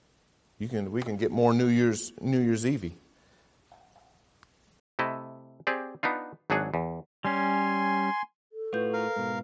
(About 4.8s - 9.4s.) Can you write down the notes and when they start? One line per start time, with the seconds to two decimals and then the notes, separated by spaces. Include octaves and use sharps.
4.99 C3 A3 E4 D#5
5.67 C4 G4 G#4 D5
6.03 B3 D4 D#4 F4
6.50 G#1 F#3 D4 G#4 F#5
6.74 E2
7.25 G3 C#4 G#5 C6
8.53 A4
8.73 A2 F4 F#4 B4 G6
8.93 A#4 F5
9.16 G#2 B2